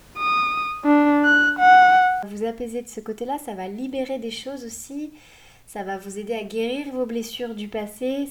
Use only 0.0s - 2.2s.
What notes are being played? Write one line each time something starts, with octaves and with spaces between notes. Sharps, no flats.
D#6
D4
F#6
F#5